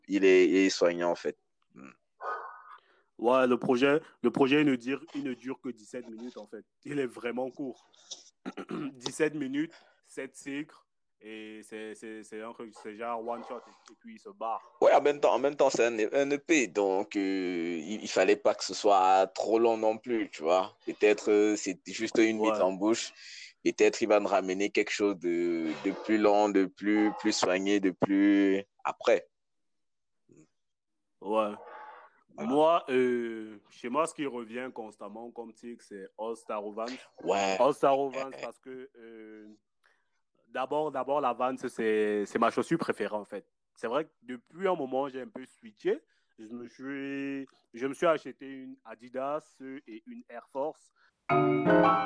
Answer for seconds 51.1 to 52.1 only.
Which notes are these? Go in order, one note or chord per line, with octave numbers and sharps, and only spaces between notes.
B2 D3 F5 D#6 C#7
F3 D#4 G#4 C5 E5 F#6
G5 C#6 E6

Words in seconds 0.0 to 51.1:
il est, il est soignant, en fait. Mm. Ouais, le projet, le projet il ne dure, il ne dure que 17 minutes en fait. Il est vraiment court. 17 minutes, 7 cycles, et c'est un truc, c'est genre one shot, et, et puis il se barre. Ouais, en même temps, en même temps, c'est un, un EP, donc euh, il, il fallait pas que ce soit trop long non plus, tu vois. Peut-être euh, c'est juste une Ouais, en bouche. Peut-être il va nous ramener quelque chose de, de plus long, de plus, plus soigné, de plus après. Ouais. Voilà. Moi, euh, chez moi, ce qui revient constamment comme titre, c'est All Star. Ouais, All Star Vans parce que euh, d'abord, d'abord, la Vans, c'est c'est ma chaussure préférée en fait. C'est vrai que depuis un moment, j'ai un peu switché. Je me suis, je me suis acheté une Adidas et une Air Force.